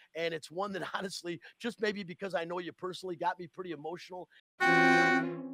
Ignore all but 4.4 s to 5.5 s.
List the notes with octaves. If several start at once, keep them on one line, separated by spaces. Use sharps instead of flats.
E3 C4 C#4 F4 F#4 G5